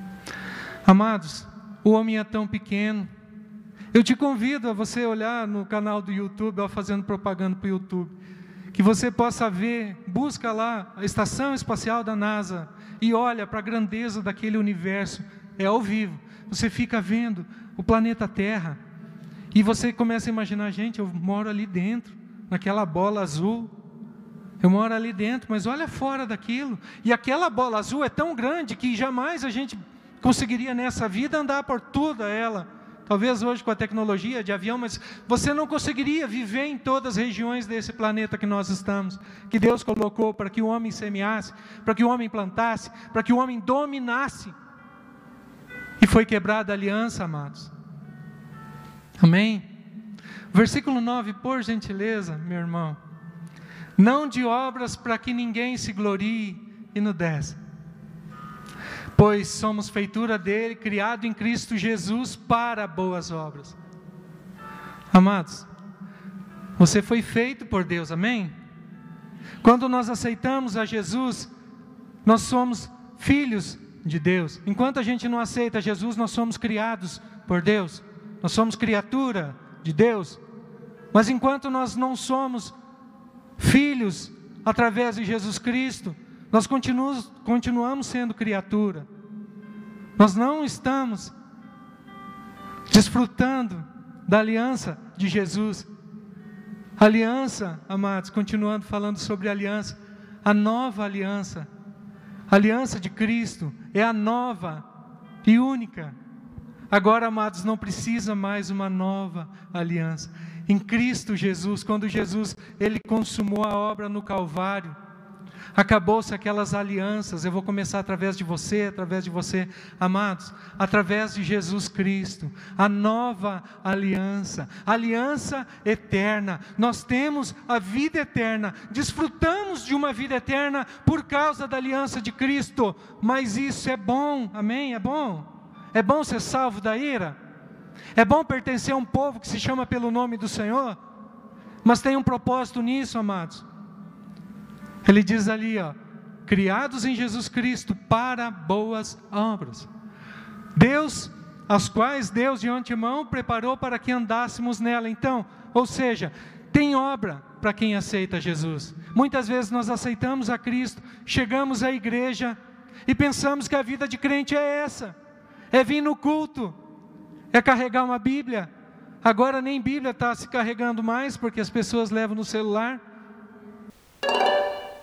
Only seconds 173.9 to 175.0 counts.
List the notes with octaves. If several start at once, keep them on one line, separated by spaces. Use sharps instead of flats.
C#5
A#5
B4
G5
D5